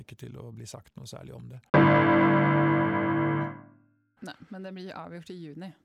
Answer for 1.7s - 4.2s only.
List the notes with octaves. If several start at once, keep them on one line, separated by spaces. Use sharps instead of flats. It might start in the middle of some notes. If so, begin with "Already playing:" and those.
G1 A2